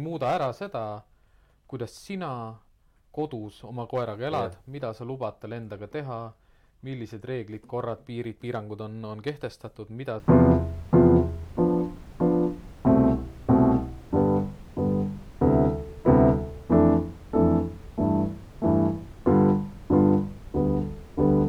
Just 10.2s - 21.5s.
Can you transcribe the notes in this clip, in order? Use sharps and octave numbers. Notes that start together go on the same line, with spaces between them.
E2 C3 F3 B3 F4
E2 C3 F3 B3 F4
F3 B3 D4 F4
F3 B3 D4 F4
C2 B2 A3 C4
C2 B2 A3 C4
G2 D3 G3 B3
G2 D3 G3 B3
D2 C3 G3 B3 E4
D2 C3 G3 B3 E4
F2 E3 A3 D4 A4
F2 E3 A3 D4 A4
G2 E3 A3
G2 E3 A3
G2 D3 G3 B3 F4
G2 D3 G3 B3 F4
D2 D3 G3 B3
D2 D3 G3 B3